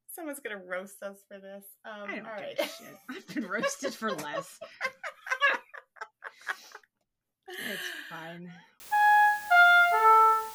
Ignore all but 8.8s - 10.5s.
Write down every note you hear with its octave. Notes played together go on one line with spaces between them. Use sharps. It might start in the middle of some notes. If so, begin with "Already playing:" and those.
G#5
F5
A4